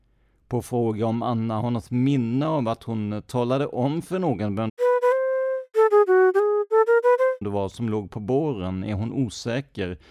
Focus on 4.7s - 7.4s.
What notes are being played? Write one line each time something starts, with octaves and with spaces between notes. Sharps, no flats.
B4
B4
C5
A4
G#4
F#4
G4
G#4
A4
A#4
B4
C5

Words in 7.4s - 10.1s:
det var som låg på båren är hon osäker.